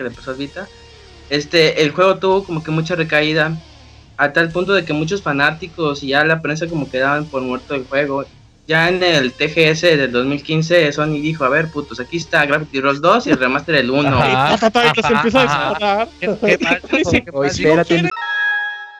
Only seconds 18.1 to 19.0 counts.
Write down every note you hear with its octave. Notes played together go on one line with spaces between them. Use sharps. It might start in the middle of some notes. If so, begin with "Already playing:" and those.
E6
A#5
G#5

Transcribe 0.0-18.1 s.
le pasó a este, el juego tuvo como que mucha recaída a tal punto de que muchos fanáticos y ya la prensa como que daban por muerto el juego ya en el TGS del 2015, Sony dijo, a ver, putos, aquí está Gravity Rush 2 y el remaster el 1. Ajá, y se empieza a disparar. espérate,